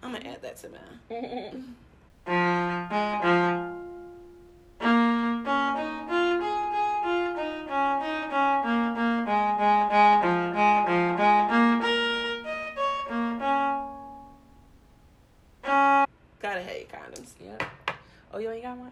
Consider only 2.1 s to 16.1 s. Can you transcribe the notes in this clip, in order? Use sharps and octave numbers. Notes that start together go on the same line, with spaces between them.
F3
G#3
F3
A#3
C#4
D#4
F4
G#4
G#4
F4
D#4
C#4
D#4
C#4
A#3
A#3
G#3
G#3
G#3
F3
G#3
F3
G#3
A#3
A#4
D#5
C#5
A#3
C#4
C#4